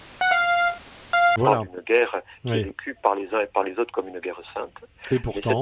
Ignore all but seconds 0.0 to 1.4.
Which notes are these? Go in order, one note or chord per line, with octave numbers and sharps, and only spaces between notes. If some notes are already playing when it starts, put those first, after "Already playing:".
F#5
F5
F5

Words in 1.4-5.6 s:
Voilà. parle d'une guerre qui Oui. est vécue par les uns et par les autres comme une guerre sainte. Et Mais pourtant,